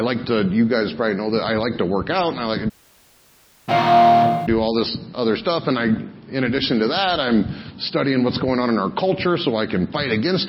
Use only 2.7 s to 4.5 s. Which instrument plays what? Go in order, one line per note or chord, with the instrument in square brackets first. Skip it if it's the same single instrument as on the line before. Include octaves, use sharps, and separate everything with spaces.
[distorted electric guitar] D#2 A#2 [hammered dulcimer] F5 G5